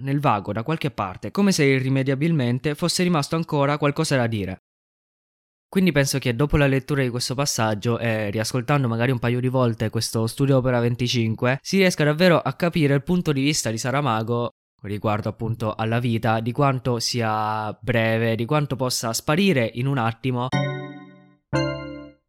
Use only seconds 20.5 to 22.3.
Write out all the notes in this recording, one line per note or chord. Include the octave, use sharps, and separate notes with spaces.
C#3 F#3 D4 F#5 C6 A#6
C#2 D4 E4 C5 F6 C7